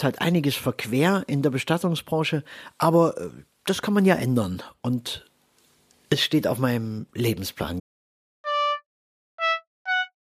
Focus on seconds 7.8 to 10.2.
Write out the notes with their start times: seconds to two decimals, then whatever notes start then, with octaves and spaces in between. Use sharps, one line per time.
8.45 D5
9.40 E5
9.87 F#5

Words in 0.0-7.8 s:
halt einiges verquer in der Bestattungsbranche, aber äh, das kann man ja ändern und es steht auf meinem Lebensplan